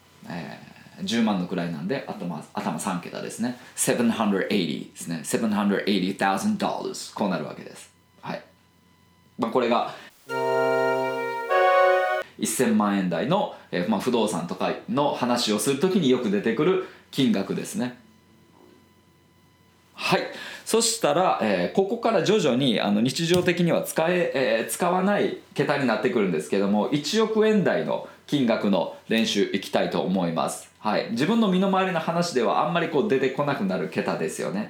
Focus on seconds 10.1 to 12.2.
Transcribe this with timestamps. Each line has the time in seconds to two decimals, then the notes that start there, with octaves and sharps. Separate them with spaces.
10.29 C3 A#4 F6
11.49 F#4 C5 C#5 D#5 F#5